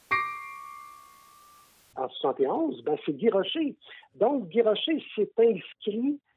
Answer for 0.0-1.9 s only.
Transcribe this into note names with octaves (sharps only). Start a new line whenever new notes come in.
C#6 D6 A#6 C7 D7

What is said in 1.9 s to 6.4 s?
en 71, ben, c'est Guy Rocher. Donc, Guy Rocher s'est inscrit